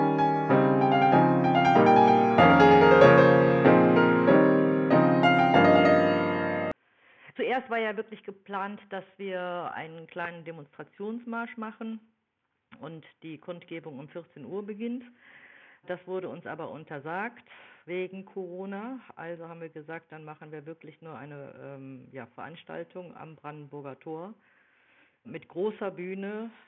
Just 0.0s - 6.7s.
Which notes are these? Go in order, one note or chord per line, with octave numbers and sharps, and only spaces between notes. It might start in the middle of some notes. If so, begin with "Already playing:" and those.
Already playing: D#3 G3 C#4 G#5
G#5
C#3 G3 C4 D#4
G5
F5
G5
C#3 F3 C4 D#4 G#5
G5
F5
G5
A#2 G3 A#3 D#4
G5
G#5
G5
F2 D#3 A#3 C#4 F5
A#4
G#4
G#4
A#4
C5
C#3 F3 A#3 C#5
C5
A#2 F3 C4 D#4 G#4
A#4
D#3 G3 C4 D#4 C#5
C#3 F3 C4 D#4 D#5
F5
G5
G2 F3 A#3 C#4 F5
D#5
F5
D#5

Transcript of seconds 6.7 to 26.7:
Zuerst war ja wirklich geplant, dass wir einen kleinen Demonstrationsmarsch machen und die Kundgebung um 14 Uhr beginnt. Das wurde uns aber untersagt wegen Corona. Also haben wir gesagt, dann machen wir wirklich nur eine ähm, ja, Veranstaltung am Brandenburger Tor mit großer Bühne,